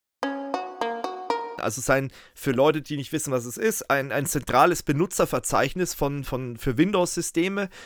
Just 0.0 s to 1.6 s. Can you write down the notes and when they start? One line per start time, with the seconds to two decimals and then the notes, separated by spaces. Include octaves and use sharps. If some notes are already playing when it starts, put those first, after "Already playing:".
0.23 C#4
0.54 F#4
0.81 A#3
1.04 F#4
1.30 A#4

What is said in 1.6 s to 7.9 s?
Also sein, für Leute, die nicht wissen, was es ist, ein, ein zentrales Benutzerverzeichnis von, von, für Windows-Systeme,